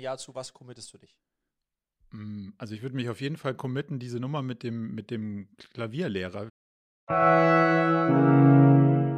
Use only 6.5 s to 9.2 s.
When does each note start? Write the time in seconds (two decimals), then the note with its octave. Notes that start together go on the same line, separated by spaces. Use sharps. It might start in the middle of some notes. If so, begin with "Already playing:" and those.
7.10 E3 C#5 E5 F#5
8.08 C#3 A#3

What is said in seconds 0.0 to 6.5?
ja, zu was committest du dich? Mm, also ich würde mich auf jeden Fall committen, diese Nummer mit dem, mit dem Klavierlehrer